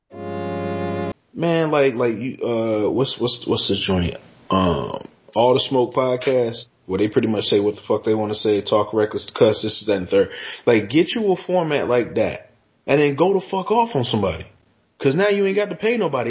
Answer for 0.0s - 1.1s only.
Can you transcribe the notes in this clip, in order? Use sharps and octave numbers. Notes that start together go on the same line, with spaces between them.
G2 F3 G#3 C#4 F4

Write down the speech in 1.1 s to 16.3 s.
man, like, like you, uh, what's what's what's the joint? Um, all the smoke podcast where they pretty much say what the fuck they want to say, talk reckless, cuss, this, that, and third. Like, get you a format like that, and then go the fuck off on somebody. Cause now you ain't got to pay nobody.